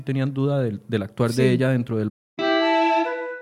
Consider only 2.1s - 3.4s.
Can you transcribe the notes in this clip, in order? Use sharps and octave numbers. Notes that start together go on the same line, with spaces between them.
E4 G4
A5
B4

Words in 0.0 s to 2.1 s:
tenían duda del, actuar de ella dentro del